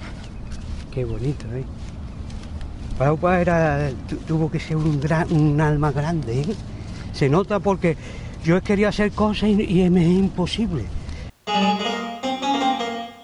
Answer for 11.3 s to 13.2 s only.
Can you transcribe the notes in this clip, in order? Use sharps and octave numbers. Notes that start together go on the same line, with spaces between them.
G#3
G3
G#3
G#3
A#3
C4
C#4
A#3
C4
A#3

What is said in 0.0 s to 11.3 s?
Qué bonito, ¿eh? Prabhupada era, tu- tuvo que ser un, gran, un alma grande, ¿eh? Se nota porque yo quería hacer cosas y, y me es imposible.